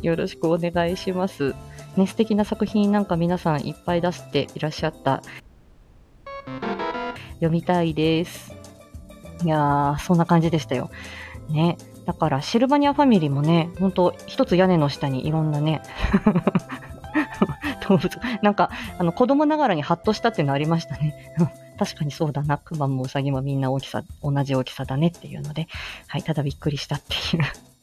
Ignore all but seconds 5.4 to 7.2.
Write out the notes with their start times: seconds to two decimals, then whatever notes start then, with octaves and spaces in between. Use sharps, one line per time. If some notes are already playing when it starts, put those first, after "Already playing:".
6.26 C#5
6.47 C3
6.62 G3 A3 A#3 F4
6.79 E4 G#4 A#4 B4
6.94 B3 F5